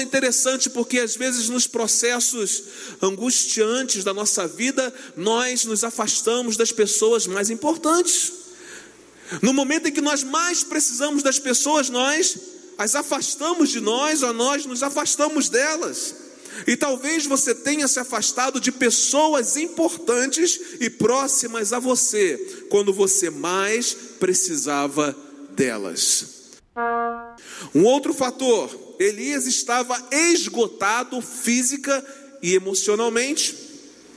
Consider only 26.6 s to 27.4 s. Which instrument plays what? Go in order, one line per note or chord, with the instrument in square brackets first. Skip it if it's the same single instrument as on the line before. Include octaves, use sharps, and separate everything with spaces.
[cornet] A#3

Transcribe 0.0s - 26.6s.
interessante porque às vezes nos processos angustiantes da nossa vida, nós nos afastamos das pessoas mais importantes. No momento em que nós mais precisamos das pessoas, nós as afastamos de nós ou nós nos afastamos delas. E talvez você tenha se afastado de pessoas importantes e próximas a você, quando você mais precisava delas.